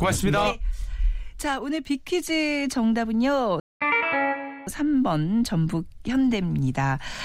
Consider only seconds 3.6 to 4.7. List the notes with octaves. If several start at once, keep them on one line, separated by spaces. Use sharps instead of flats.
D4
A#4
E4
C#4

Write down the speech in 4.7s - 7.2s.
3번 전북 현대입니다.